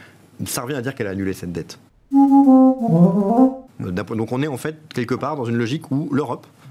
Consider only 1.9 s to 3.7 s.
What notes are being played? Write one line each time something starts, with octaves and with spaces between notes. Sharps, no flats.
C#4
C#4
C4
A#3
E3
F3
G3
G#3
G3
A#3
C4